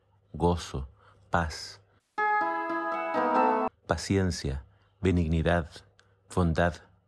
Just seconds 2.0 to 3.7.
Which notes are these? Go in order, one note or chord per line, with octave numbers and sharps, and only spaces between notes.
G#4
E4
E4
E5 F#5
A#3 B3 D#4
A3 B3 A4 E5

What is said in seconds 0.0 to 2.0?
gozo, paz,